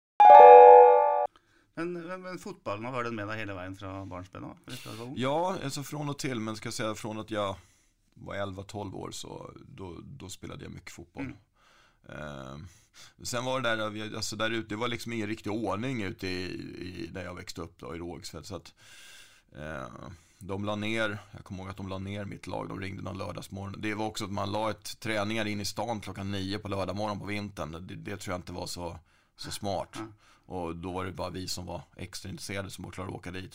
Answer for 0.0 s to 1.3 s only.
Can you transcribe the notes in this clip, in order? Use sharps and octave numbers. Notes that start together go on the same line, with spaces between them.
B4 D5 F#5 G#5 A5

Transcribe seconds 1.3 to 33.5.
Men, men, men fotballen, var den med deg hele veien fra barnsben? Ja, alltså från och till. Men ska jag säga från att jag var 11-12 år så då, då spelade jag mycket fotboll. Eh, sen var det där, alltså där ute, det var liksom ingen riktig ordning ute i, i, där jag växte upp då, i Rågsved. Så att, eh, de la ner, jag kommer ihåg att de la ner mitt lag, de ringde någon lördagsmorgon. Det var också att man la ett träningar in i stan klockan nio på lördag morgon på vintern. Det, det tror jag inte var så, så smart. Och då var det bara vi som var extra intresserade som klarade att åka dit.